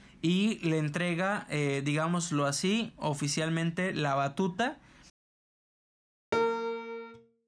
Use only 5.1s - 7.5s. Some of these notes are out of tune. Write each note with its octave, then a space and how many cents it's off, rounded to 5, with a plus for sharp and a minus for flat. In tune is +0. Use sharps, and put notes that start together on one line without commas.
A#3 -15 A#4 -30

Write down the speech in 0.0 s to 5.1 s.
y le entrega, eh, digámoslo así, oficialmente la batuta,